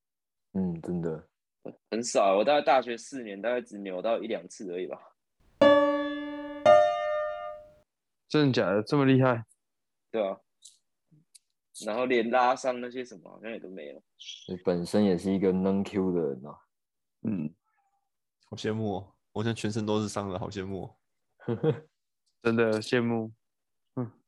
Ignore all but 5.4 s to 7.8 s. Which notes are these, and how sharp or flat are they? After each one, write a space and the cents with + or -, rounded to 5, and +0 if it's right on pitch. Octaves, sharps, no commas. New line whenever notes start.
D4 +0 C#5 +45
D5 +45 F5 +0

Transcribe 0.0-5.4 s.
嗯，真的。很少。我大概大学四年，大概只扭到一两次而已吧，